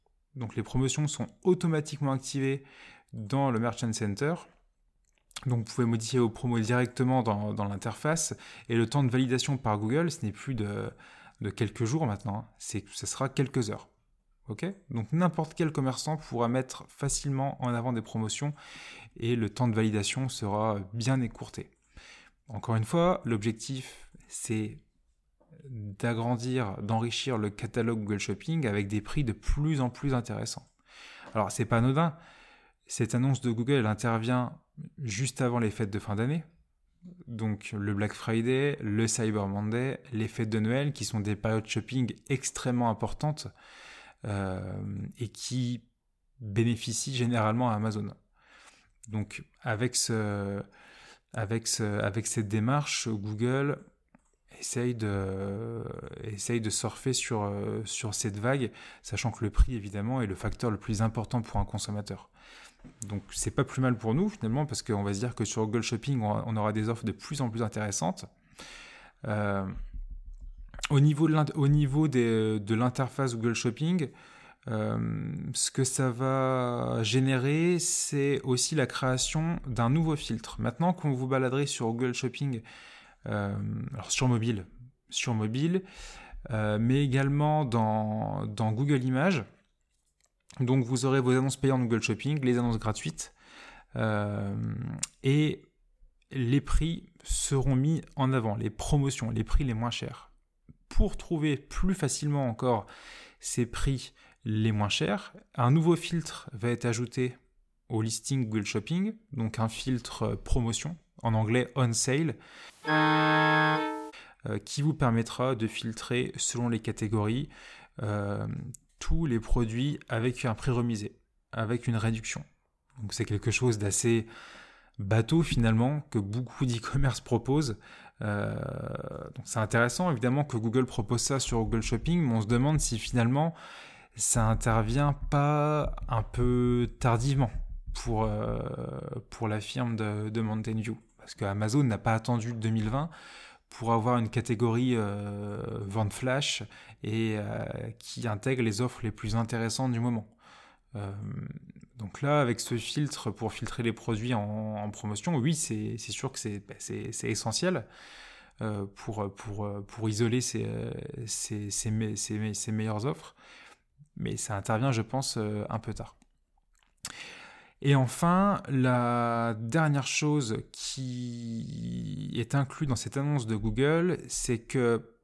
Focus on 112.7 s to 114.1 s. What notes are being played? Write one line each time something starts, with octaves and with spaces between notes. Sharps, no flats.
D#3 D#4 A4 G#6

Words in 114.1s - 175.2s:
euh, qui vous permettra de filtrer selon les catégories euh, tous les produits avec un prix remisé, avec une réduction. Donc c'est quelque chose d'assez bateau finalement que beaucoup d'e-commerce proposent. Euh, donc c'est intéressant évidemment que Google propose ça sur Google Shopping, mais on se demande si finalement ça intervient pas un peu tardivement pour, euh, pour la firme de, de Mountain View. Parce que Amazon n'a pas attendu 2020 pour avoir une catégorie euh, vente flash et euh, qui intègre les offres les plus intéressantes du moment. Donc là, avec ce filtre pour filtrer les produits en, promotion, oui, c'est sûr que c'est bah, essentiel euh, pour, isoler ces, meilleures offres. Mais ça intervient, je pense, euh, un peu tard. Et enfin, la dernière chose qui est inclue dans cette annonce de Google, c'est que